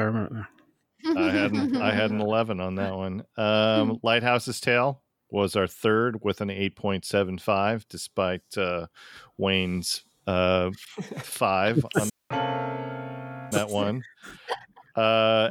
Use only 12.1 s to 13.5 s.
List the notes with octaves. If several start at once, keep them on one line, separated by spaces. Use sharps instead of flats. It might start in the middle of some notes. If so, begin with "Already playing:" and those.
C3 A#3 C#4 A4 F5 F#7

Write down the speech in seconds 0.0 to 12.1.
I remember. I had an, I had an eleven on that one. Um, Lighthouse's Tale was our third with an eight point seven five, despite uh, Wayne's uh, five on